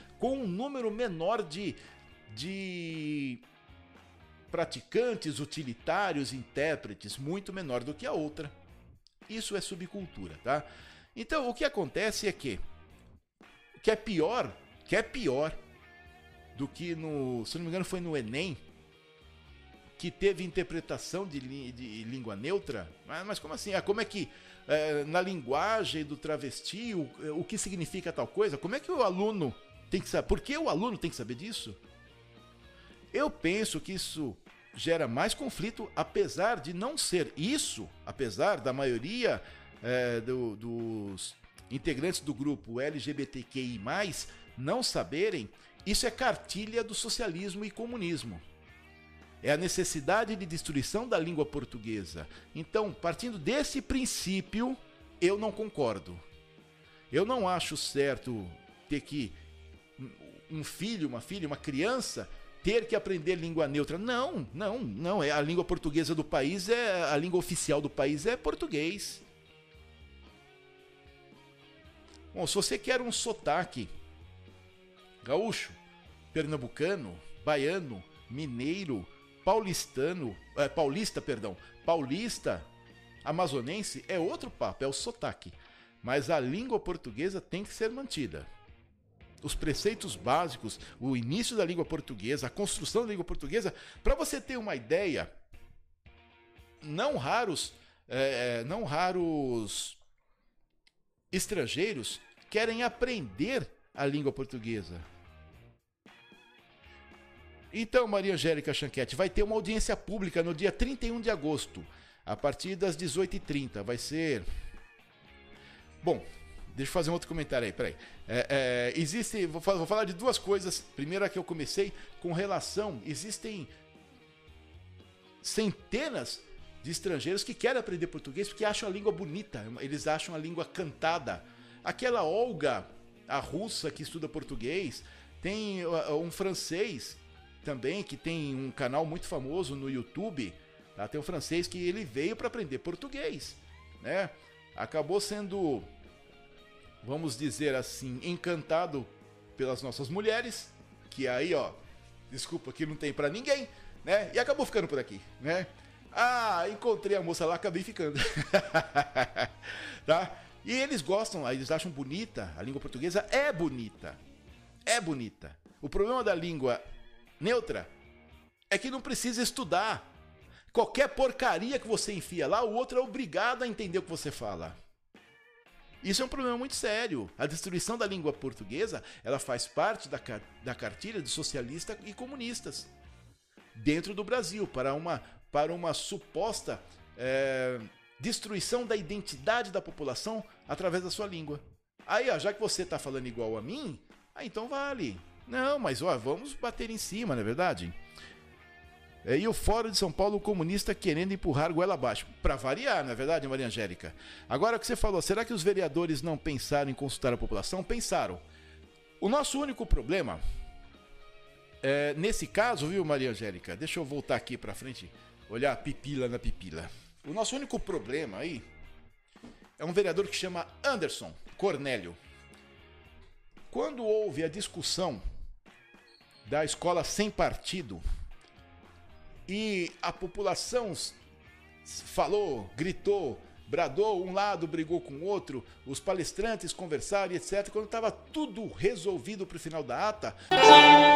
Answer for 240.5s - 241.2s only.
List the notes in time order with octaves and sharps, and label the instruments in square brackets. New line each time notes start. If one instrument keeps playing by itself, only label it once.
[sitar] F#4
C4
A4
D4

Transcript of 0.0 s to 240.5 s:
com um número menor de, de praticantes, utilitários, intérpretes, muito menor do que a outra. Isso é subcultura, tá? Então, o que acontece é que que é pior, que é pior do que no, se não me engano, foi no ENEM, que teve interpretação de, de língua neutra. Mas, mas, como assim? Ah, como é que é, na linguagem do travesti o, o que significa tal coisa? Como é que o aluno tem que saber? Por que o aluno tem que saber disso? Eu penso que isso gera mais conflito, apesar de não ser isso, apesar da maioria é, do, dos integrantes do grupo LGBTQI, não saberem, isso é cartilha do socialismo e comunismo. É a necessidade de destruição da língua portuguesa. Então, partindo desse princípio, eu não concordo. Eu não acho certo ter que um filho, uma filha, uma criança ter que aprender língua neutra. Não, não, não. É a língua portuguesa do país é a língua oficial do país é português. Bom, se você quer um sotaque gaúcho, pernambucano, baiano, mineiro, paulistano, é, paulista, perdão, paulista, amazonense é outro papo, é o sotaque. Mas a língua portuguesa tem que ser mantida os preceitos básicos, o início da língua portuguesa, a construção da língua portuguesa, para você ter uma ideia, não raros, é, é, não raros estrangeiros querem aprender a língua portuguesa. Então, Maria Angélica Chanquete, vai ter uma audiência pública no dia 31 de agosto, a partir das 18h30. Vai ser. Bom, Deixa eu fazer um outro comentário aí, peraí. É, é, existe, vou vou falar de duas coisas. Primeiro, a que eu comecei com relação. Existem centenas de estrangeiros que querem aprender português porque acham a língua bonita, eles acham a língua cantada. Aquela Olga, a russa que estuda português, tem uh, um francês também que tem um canal muito famoso no YouTube. Tá? Tem um francês que ele veio para aprender português, né? Acabou sendo vamos dizer assim, encantado pelas nossas mulheres, que aí, ó, desculpa que não tem para ninguém, né? E acabou ficando por aqui, né? Ah, encontrei a moça lá, acabei ficando. tá? E eles gostam, eles acham bonita, a língua portuguesa é bonita. É bonita. O problema da língua neutra é que não precisa estudar. Qualquer porcaria que você enfia lá, o outro é obrigado a entender o que você fala. Isso é um problema muito sério. A destruição da língua portuguesa ela faz parte da, da cartilha de socialistas e comunistas dentro do Brasil para uma, para uma suposta é, destruição da identidade da população através da sua língua. Aí, ó, já que você está falando igual a mim, então vale. Não, mas ó, vamos bater em cima, não é verdade? É, e o Fórum de São Paulo comunista querendo empurrar goela abaixo. Para variar, não é verdade, Maria Angélica? Agora o que você falou, será que os vereadores não pensaram em consultar a população? Pensaram. O nosso único problema, é, nesse caso, viu, Maria Angélica? Deixa eu voltar aqui para frente, olhar pipila na pipila. O nosso único problema aí é um vereador que chama Anderson Cornélio. Quando houve a discussão da escola sem partido, e a população falou, gritou, bradou, um lado brigou com o outro, os palestrantes conversaram e etc. Quando estava tudo resolvido para o final da ata,